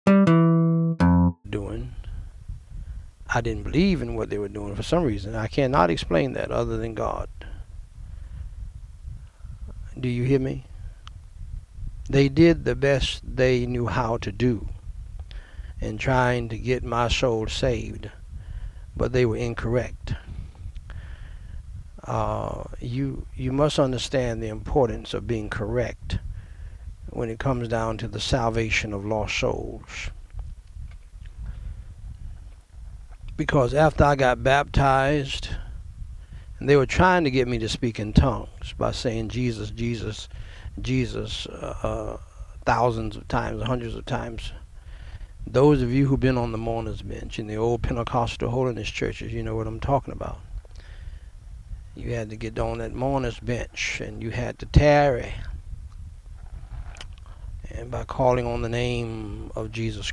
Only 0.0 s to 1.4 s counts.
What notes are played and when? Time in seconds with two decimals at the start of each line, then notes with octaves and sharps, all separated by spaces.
0.07 G3
0.27 E3
1.00 F2